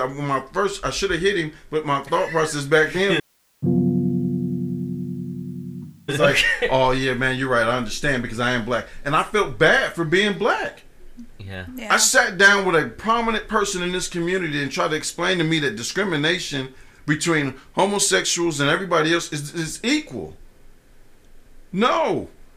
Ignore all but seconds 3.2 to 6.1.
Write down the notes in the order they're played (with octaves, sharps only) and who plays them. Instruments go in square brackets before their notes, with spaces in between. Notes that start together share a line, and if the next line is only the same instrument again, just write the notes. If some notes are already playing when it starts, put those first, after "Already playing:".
[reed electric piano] G2 C#3 F3 F#3 B3 F4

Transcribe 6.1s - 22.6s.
was like, "Oh yeah, man, you're right. I understand because I am black," and I felt bad for being black. Yeah. yeah. I sat down with a prominent person in this community and tried to explain to me that discrimination between homosexuals and everybody else is, is equal. No.